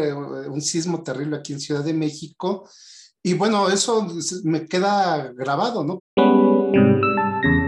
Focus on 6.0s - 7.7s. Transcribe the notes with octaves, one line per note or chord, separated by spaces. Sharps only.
G3 G#3 B3 C#4 B4
G#2 C3 G3
E6
A5
E2 C#3 A#6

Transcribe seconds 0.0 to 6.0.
eh, un sismo terrible aquí en Ciudad de México. Y bueno, eso me queda grabado, ¿no?